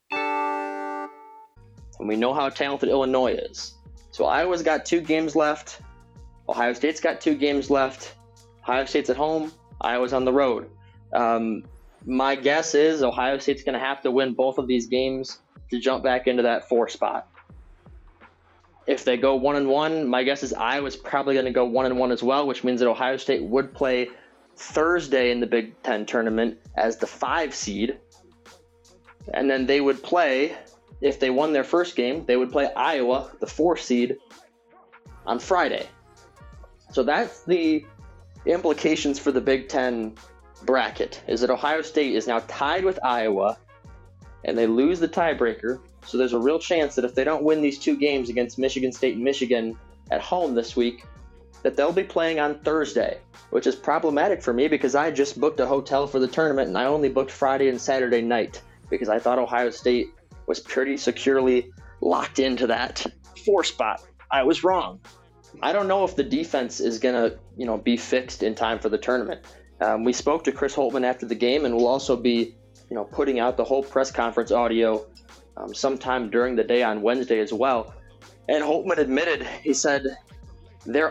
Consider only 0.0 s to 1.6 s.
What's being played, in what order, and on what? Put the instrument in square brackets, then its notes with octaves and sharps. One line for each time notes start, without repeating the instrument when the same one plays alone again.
[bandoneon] D4 G4 [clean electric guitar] A4 A5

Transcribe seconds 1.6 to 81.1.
And we know how talented Illinois is. So Iowa's got two games left. Ohio State's got two games left. Ohio State's at home. Iowa's on the road. Um, my guess is Ohio State's going to have to win both of these games to jump back into that four spot. If they go one and one, my guess is Iowa's probably going to go one and one as well, which means that Ohio State would play Thursday in the Big Ten tournament as the five seed, and then they would play if they won their first game, they would play Iowa, the four seed, on Friday. So that's the implications for the Big Ten bracket. Is that Ohio State is now tied with Iowa, and they lose the tiebreaker. So there's a real chance that if they don't win these two games against Michigan State and Michigan at home this week, that they'll be playing on Thursday, which is problematic for me because I just booked a hotel for the tournament and I only booked Friday and Saturday night because I thought Ohio State was pretty securely locked into that four spot. I was wrong. I don't know if the defense is going to, you know, be fixed in time for the tournament. Um, we spoke to Chris Holtmann after the game, and we'll also be, you know, putting out the whole press conference audio um, sometime during the day on Wednesday as well. And Holtmann admitted, he said, there